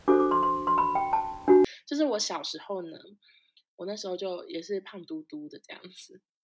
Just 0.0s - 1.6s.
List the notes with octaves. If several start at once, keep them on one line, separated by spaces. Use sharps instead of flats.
D4 F#4 A4 C5 D6
D6
C6
C6
C6
B5
G5
A5
D4 F#4